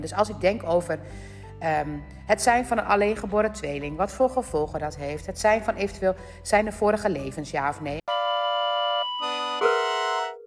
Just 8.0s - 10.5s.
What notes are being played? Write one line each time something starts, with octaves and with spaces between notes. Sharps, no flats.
D5 F5 B5
B3 D4 D#6
G#4 A#4 B4 E5 F#5 A#5 C6